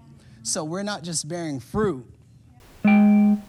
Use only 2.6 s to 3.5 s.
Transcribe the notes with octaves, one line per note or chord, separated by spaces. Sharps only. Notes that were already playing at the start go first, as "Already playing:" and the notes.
G#3 G5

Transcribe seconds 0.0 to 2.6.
So we're not just bearing fruit